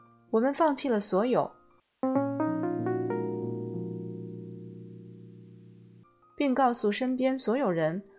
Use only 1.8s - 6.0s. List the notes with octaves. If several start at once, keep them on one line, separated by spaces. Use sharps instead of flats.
C4
A#2 C#4
D#4
F3
F4
A#2
F#4
G#3 A#4
A#2
F3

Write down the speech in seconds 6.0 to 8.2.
并告诉身边所有人，